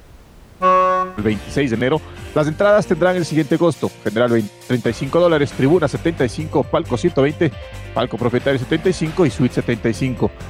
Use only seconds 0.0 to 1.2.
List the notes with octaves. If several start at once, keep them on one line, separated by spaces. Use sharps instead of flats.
F#3 F#4